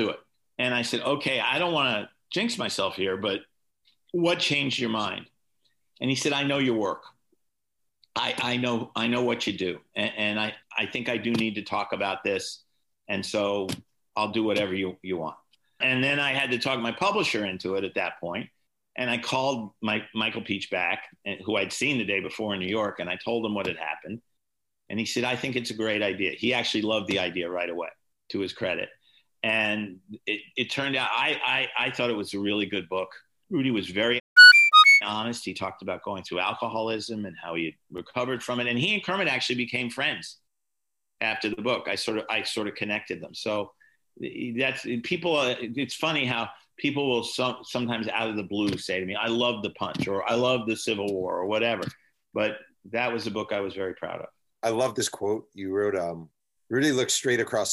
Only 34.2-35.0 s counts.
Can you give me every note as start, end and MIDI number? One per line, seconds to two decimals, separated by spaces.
34.37 34.51 90
34.53 34.68 98
34.73 34.84 87
34.85 34.96 97